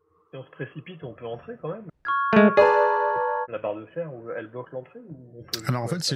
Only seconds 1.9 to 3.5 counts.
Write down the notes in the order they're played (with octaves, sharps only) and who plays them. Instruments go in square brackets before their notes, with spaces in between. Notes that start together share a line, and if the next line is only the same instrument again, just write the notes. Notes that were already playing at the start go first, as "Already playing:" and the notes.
[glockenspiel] C#6 F6 G#6
[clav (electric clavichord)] G#3 A3
[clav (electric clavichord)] G#4 [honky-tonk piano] B4 D5 [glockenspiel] A5 A#5 G#6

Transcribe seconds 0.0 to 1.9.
Si on se précipite, on peut entrer quand même.